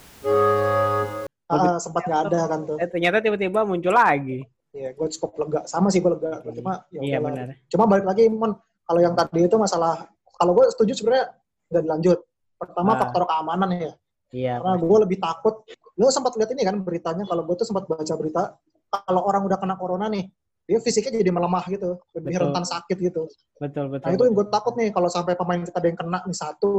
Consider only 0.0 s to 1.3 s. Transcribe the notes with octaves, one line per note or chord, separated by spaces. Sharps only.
G#2 G#4 C#5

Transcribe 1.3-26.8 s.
ah, sempat nggak ada kan tuh. Eh, ternyata tiba-tiba muncul lagi. Iya, gue cukup lega. Sama sih gue lega. Cuma ya Iya udahlah. benar. Cuma balik lagi, Mon, kalau yang tadi itu masalah, kalau gue setuju sebenarnya nggak dilanjut. Pertama Ah. faktor keamanan ya. Iya. Karena gue lebih takut. Lo sempat lihat ini kan beritanya, kalau gue tuh sempat baca berita, kalau orang udah kena corona nih, dia fisiknya jadi melemah gitu, lebih Betul. rentan sakit gitu. Betul betul. Nah itu yang gue takut nih, kalau sampai pemain kita ada yang kena nih satu